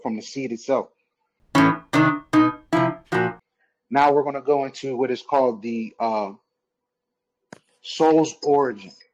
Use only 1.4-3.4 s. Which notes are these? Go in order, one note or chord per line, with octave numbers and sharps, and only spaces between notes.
A2 E3 C#4
C3 D#3 D4
B2 D#4
C3 F3 E4
A#2 F3 F#4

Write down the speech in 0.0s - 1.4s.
from the seed itself.